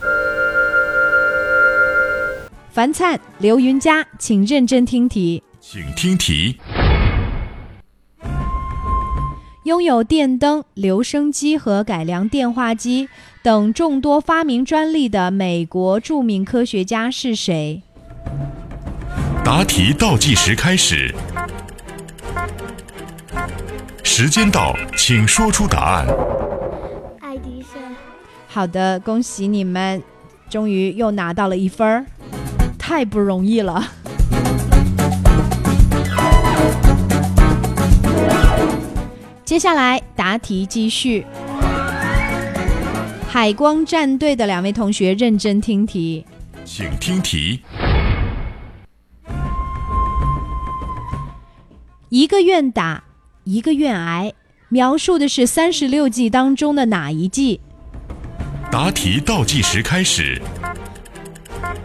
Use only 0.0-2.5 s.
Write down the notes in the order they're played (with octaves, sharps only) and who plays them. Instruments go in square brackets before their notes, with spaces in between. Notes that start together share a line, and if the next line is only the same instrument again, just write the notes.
[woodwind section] G#2 A#4 C5 D5 F6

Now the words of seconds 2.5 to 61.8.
樊灿、刘云佳，请认真听题。请听题。拥有电灯、留声机和改良电话机等众多发明专利的美国著名科学家是谁？答题倒计时开始，时间到，请说出答案。爱迪生。好的，恭喜你们，终于又拿到了一分儿，太不容易了。接下来答题继续，海光战队的两位同学认真听题，请听题。一个愿打，一个愿挨，描述的是三十六计当中的哪一计？答题倒计时开始，